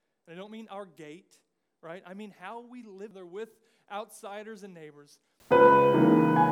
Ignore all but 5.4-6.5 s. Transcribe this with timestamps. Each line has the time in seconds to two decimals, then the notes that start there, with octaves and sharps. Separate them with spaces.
5.51 C#2 B4
5.94 C#3 E3 A#3 D#4
6.36 G#5